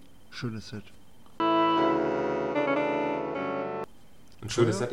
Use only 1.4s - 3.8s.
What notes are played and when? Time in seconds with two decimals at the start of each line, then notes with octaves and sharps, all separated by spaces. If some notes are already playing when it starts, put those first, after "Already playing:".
Already playing: A2 E3 A3 E4
1.76 D2 C#3 E3
2.55 D2 C#3 E3 A3 D4
2.65 C#4
2.76 D4
3.34 G2 D3 F#3 A3 C#4